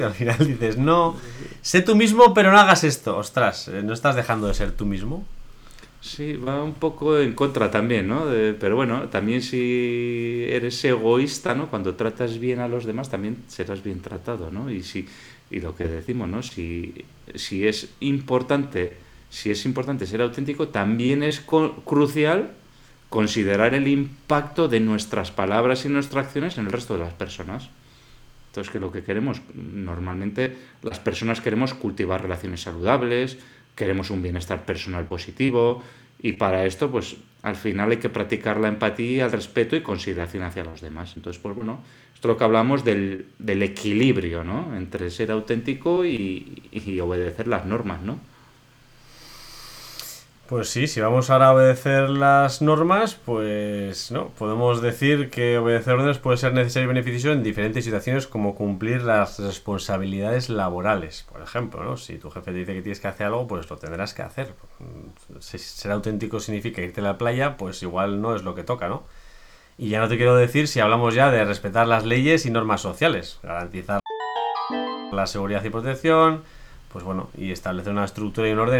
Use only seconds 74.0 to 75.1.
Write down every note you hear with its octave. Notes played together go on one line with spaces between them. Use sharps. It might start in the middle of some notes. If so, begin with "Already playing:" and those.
A4 A5
F#5 B5 A#6
A#4 F5 G5 G#5 A#5
G#5 B5 C6 D6 D#6
B3 D4 A4 B4 E5 G5
C6